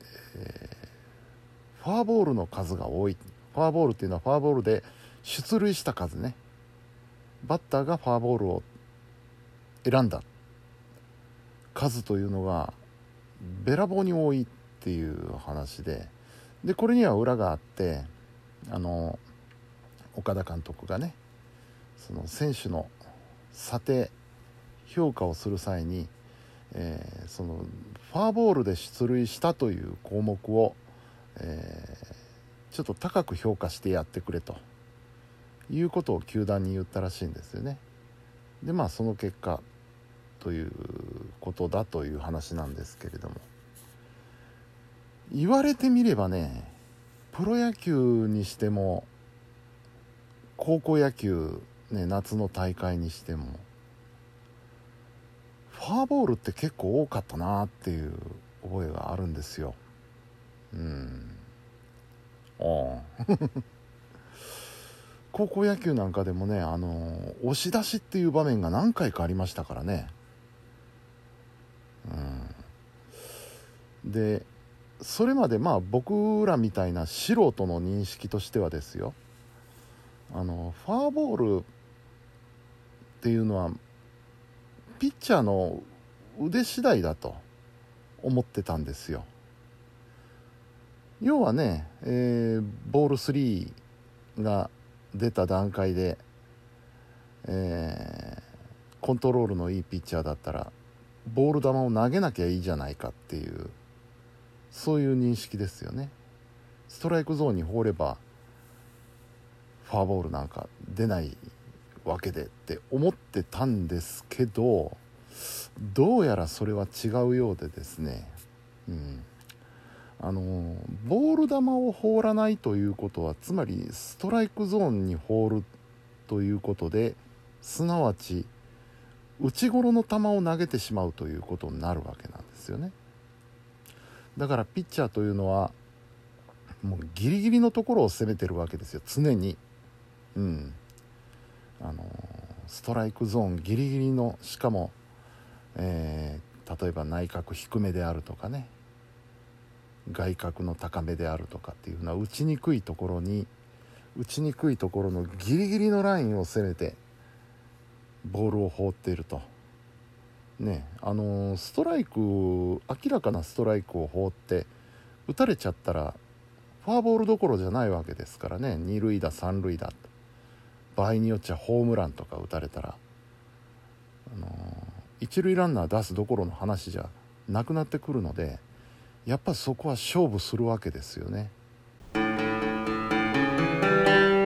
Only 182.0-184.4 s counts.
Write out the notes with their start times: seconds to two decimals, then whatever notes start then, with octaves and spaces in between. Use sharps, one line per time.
182.15 A2
182.39 A2
182.62 A2
182.86 A2
183.11 A2
183.34 C#3
183.58 E3
183.82 G3
184.06 G3